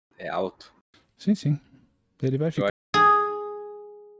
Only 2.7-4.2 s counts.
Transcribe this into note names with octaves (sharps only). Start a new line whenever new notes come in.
G#4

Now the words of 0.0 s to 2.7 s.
é alto. Sim, sim. Ele vai ficar.